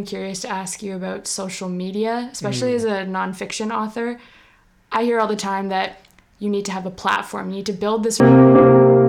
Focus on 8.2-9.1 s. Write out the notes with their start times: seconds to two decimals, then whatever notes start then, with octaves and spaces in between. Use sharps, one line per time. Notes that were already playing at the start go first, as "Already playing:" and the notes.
Already playing: C3 A#3 C4
8.54 C3 A#3 C4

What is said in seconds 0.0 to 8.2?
curious to ask you about social media, especially as a nonfiction author. I hear all the time that you need to have a platform. You need to build this